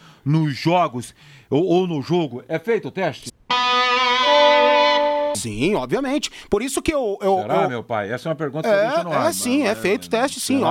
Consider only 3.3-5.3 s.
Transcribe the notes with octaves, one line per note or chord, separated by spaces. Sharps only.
B3
D4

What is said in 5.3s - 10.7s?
Sim, obviamente. Por isso que eu. eu Será, eu... meu pai? Essa é uma pergunta que é, deixa no ar. É, sim, mas, é feito o teste, sim, será?